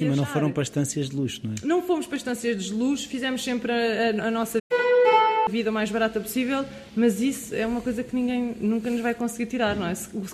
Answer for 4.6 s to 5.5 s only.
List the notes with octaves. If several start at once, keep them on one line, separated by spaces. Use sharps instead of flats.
B4
A4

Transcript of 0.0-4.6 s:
viajar. mas não foram para estâncias de luxo, não é? Não fomos para estâncias de luxo, fizemos sempre a, a- a nossa